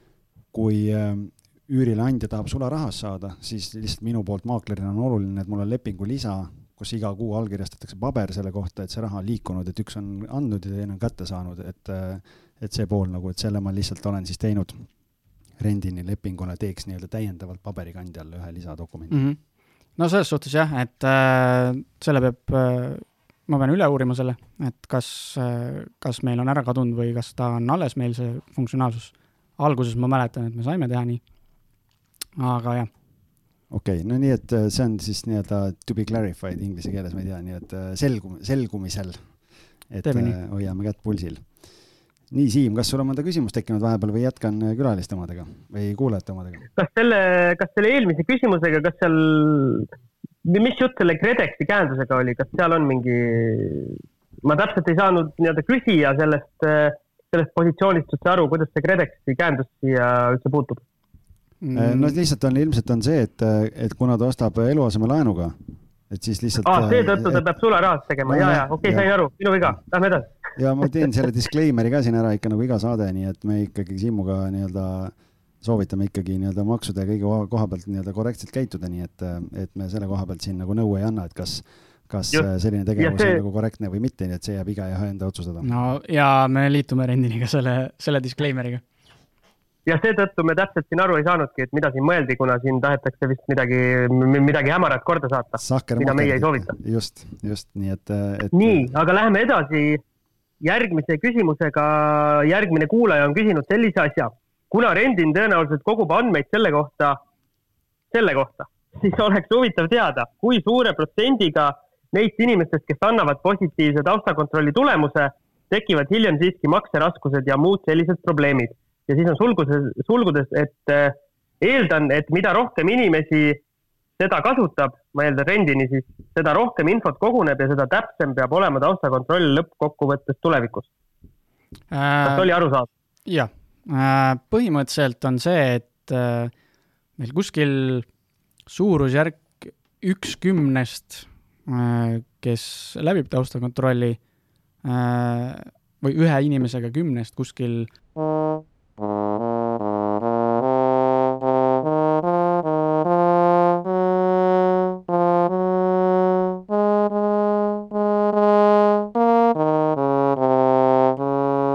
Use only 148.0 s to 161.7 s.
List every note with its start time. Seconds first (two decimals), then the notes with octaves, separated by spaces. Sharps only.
148.17 D#3
148.98 G#2
149.38 A#2
149.79 G#2
150.21 A#2
150.61 C3
151.42 C3
151.83 D#3
152.23 F3
152.63 D#3
153.05 F3
153.86 F#3
155.08 F3
155.49 F#3
156.70 G#3
157.11 G#3
157.92 G#3
158.33 G#3
159.15 A#3
159.55 D#3
159.96 C#3
160.37 C3
161.18 C#3